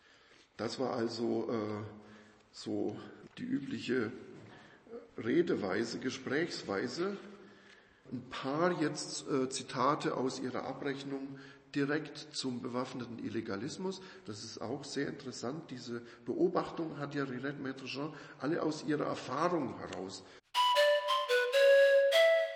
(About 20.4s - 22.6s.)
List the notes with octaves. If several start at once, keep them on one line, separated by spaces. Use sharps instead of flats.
B5
D5
C6
B4
C#5
E5